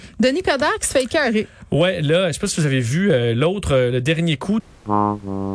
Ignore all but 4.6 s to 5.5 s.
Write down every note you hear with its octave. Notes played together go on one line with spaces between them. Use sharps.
G#2
G2